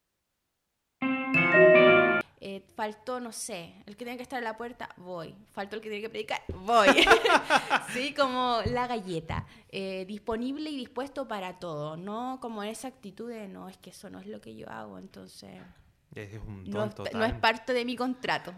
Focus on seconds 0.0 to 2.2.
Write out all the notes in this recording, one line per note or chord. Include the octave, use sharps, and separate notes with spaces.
C4
E3 F3 C#7 E7
F#4 D#5 A#6
B3 D5
A2 F4